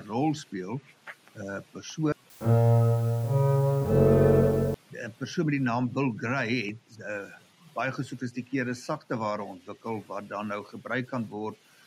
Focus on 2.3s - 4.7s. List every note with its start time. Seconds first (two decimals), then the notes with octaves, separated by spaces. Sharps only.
2.41 A#2
3.24 C#3
3.86 F#1 A3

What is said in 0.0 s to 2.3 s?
rol speel. 'n uh, persoon